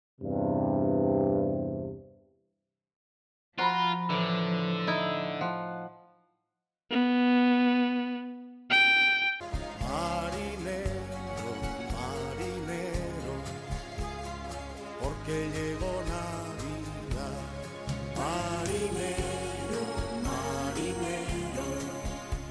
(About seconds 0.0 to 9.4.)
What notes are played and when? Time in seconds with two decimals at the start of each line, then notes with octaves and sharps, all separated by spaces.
0.21 E2 G2 C3
3.58 F3 F4 F#4 C5 A#5 B5
4.10 A2 D3 E3
4.87 D#4 E4
5.41 F3 F#5
6.91 B3
8.70 G5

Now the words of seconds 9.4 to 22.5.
Marinero, porque llegó Navidad. Marinero, marinero,